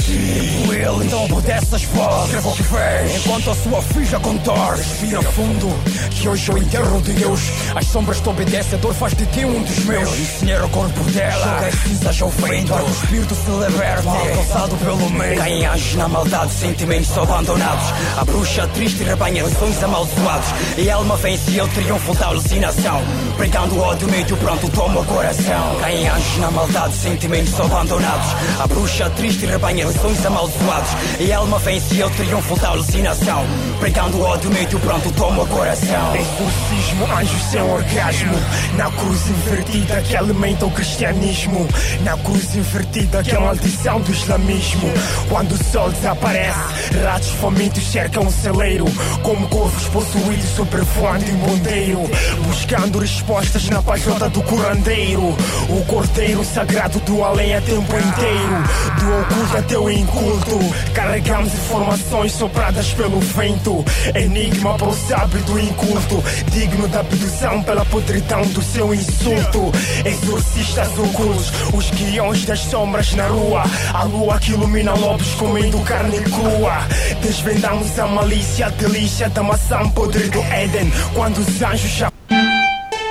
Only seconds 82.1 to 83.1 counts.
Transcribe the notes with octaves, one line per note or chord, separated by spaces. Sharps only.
A3 G5
A4